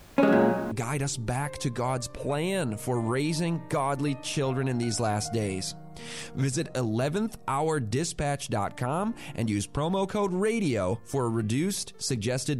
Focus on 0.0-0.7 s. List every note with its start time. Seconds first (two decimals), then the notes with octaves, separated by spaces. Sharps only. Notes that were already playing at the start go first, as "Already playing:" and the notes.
0.18 C#4
0.23 G#3
0.28 F#3
0.32 A#2